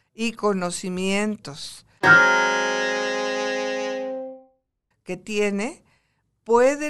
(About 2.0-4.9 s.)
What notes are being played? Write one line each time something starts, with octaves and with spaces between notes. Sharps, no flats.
F#3 G#3 C4 F6 G6 G#6